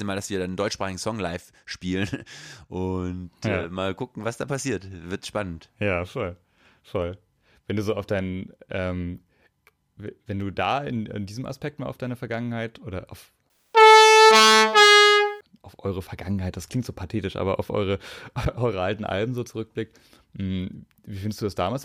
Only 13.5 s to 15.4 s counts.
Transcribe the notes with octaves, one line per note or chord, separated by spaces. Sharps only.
A4
A3
G#4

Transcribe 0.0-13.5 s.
Mal, dass wir dann einen deutschsprachigen Song live spielen und ja. äh, mal gucken, was da passiert. Wird spannend. Ja, voll. Voll. Wenn du so auf deinen, ähm, wenn du da in, in diesem Aspekt mal auf deine Vergangenheit oder auf